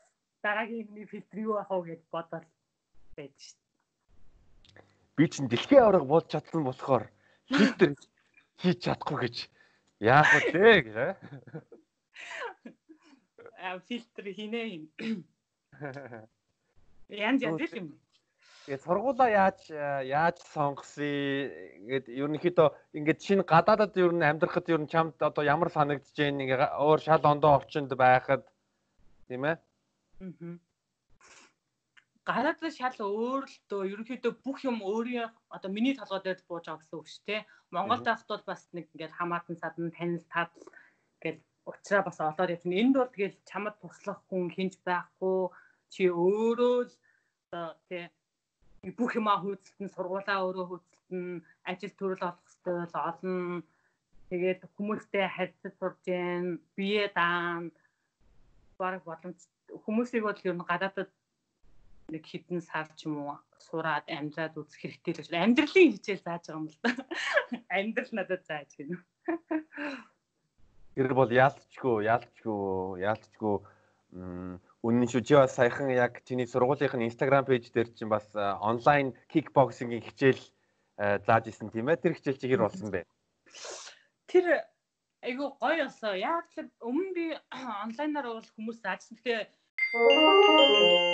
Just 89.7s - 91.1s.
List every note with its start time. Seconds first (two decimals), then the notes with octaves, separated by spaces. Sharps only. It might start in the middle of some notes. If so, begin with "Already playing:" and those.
89.78 C7
89.94 A#3
90.05 C#4
90.10 F7
90.16 D#4
90.27 G4
90.37 G#4
90.43 D#4 F7
90.58 C#4 G7
90.68 G#3
90.74 F7
90.80 F3
90.90 F3 G7